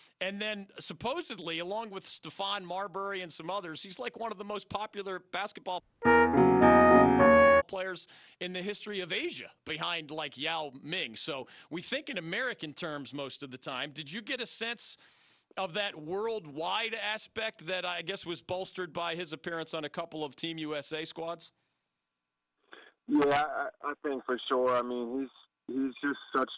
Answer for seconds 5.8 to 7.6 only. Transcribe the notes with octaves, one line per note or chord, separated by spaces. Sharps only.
E2 A#4
C#3 F#3
E2 D#5
C#3 F#3
D#2 C#5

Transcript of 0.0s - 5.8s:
And then supposedly, along with Stephon Marbury and some others, he's like one of the most popular basketball